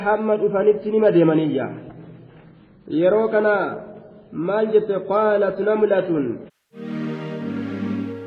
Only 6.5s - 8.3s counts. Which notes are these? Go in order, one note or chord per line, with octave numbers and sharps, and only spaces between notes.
D#3 G3 A#3 D#4 A#4
G#2 G3 A#3 C#4
A#4